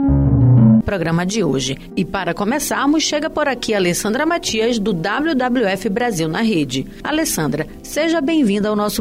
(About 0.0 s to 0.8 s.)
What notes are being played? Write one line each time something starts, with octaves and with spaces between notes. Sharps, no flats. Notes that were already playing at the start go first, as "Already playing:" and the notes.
Already playing: C#4
C#2
B2
B2
A3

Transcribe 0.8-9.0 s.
programa de hoje. E para começarmos, chega por aqui a Alessandra Matias, do WWF Brasil na Rede. Alessandra, seja bem-vinda ao nosso